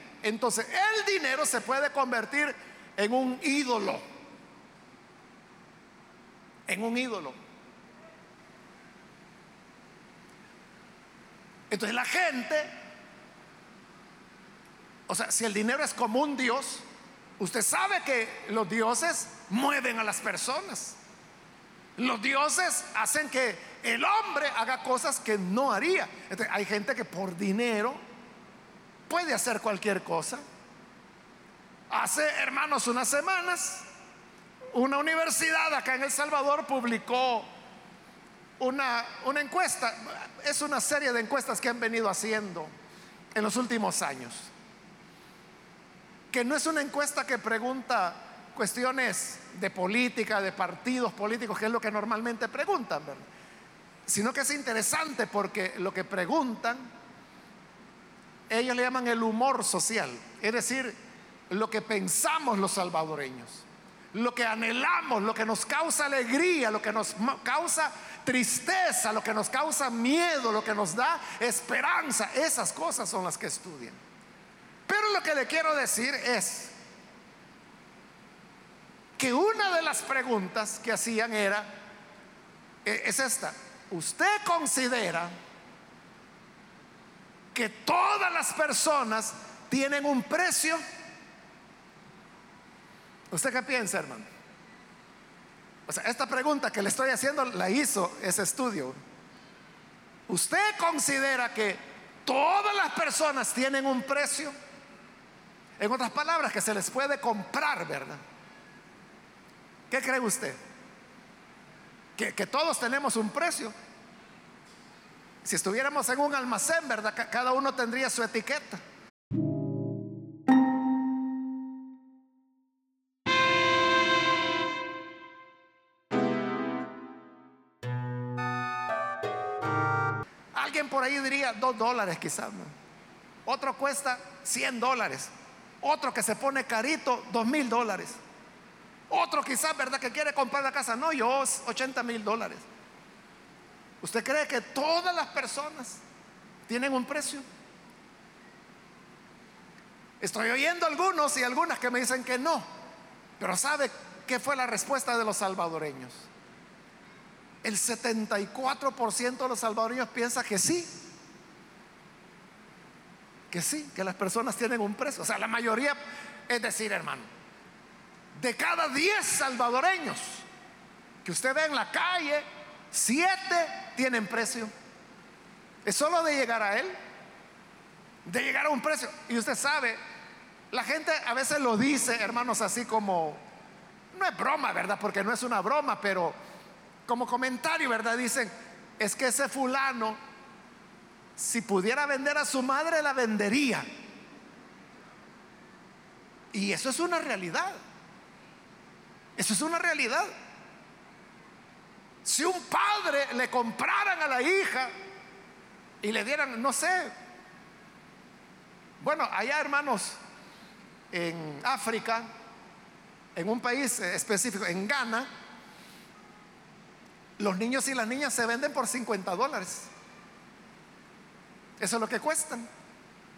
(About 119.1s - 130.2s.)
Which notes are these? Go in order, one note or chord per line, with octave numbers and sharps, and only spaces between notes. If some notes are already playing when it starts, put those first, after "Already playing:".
A#2 D3 G3 C#4 D#4 E4
C4 A#5
E4 F4 C5
C3 G#3 B3 E4 G4
B2
F#5 A5 D#6
D5 E5 G5
F#4 G#4 C5 D#5
A2 C#3 D#4 G4 A#4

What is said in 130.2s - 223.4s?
Alguien por ahí diría dos dólares quizás. Otro cuesta 100 dólares. Otro que se pone carito, dos mil dólares. Otro quizás, ¿verdad? Que quiere comprar la casa. No, yo 80 mil dólares. ¿Usted cree que todas las personas tienen un precio? Estoy oyendo algunos y algunas que me dicen que no. Pero ¿sabe qué fue la respuesta de los salvadoreños? El 74% de los salvadoreños piensa que sí. Que sí, que las personas tienen un precio. O sea, la mayoría, es decir, hermano, de cada 10 salvadoreños que usted ve en la calle, 7 tienen precio. Es solo de llegar a él, de llegar a un precio. Y usted sabe, la gente a veces lo dice, hermanos, así como, no es broma, ¿verdad? Porque no es una broma, pero como comentario, ¿verdad? Dicen, es que ese fulano, si pudiera vender a su madre, la vendería. Y eso es una realidad. Eso es una realidad. Si un padre le compraran a la hija y le dieran, no sé, bueno, allá hermanos, en África, en un país específico, en Ghana, los niños y las niñas se venden por 50 dólares. Eso es lo que cuestan.